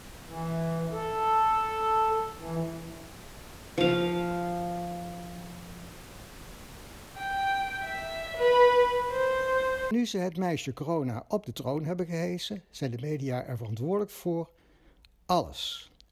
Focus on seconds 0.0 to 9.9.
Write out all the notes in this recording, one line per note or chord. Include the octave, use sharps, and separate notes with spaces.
E3
A4
E3
F3 F5
G5
E5
B4
C5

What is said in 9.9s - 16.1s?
nu ze het meisje corona op de troon hebben gehesen, zijn de media er verantwoordelijk voor alles.